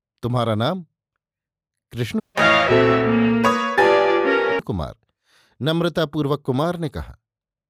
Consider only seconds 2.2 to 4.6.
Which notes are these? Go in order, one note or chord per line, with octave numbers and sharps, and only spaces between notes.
A1 F2 E3 C#5 D#5 F5
C2 A#2 C4 F#4 A4 E5
A#3
B4 C#5 D#6
B1 F4 G4 B4 D5 G#5 A5 A6
C#4 A#4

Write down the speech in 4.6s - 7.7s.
कुमार। नम्रतापूर्वक कुमार ने कहा,